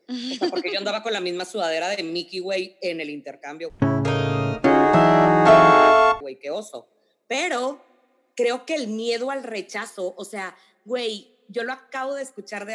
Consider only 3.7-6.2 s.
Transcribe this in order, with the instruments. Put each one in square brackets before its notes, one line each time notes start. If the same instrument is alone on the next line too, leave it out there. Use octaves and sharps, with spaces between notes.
[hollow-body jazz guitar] A2 C#3 C#4 [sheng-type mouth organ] E4
[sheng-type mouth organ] A3 D#6 F6 [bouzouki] A#3 D#4
[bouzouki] D3 [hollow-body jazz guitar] C#4 F4 [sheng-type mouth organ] D#4 F#4 G#4
[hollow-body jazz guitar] E3 F#3 [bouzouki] D4 [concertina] E5
[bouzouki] C4 A4 E5 [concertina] F5 A5 C#6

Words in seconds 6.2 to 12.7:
güey, qué oso. Pero creo que el miedo al rechazo, o sea, güey, yo lo acabo de escuchar de